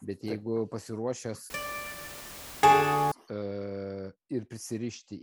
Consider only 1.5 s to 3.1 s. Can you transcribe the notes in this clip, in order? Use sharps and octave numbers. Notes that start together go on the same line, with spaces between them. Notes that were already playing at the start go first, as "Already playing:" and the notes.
D5
D3 F#4 G#4 A5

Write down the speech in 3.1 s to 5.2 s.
uh, ir prisirišti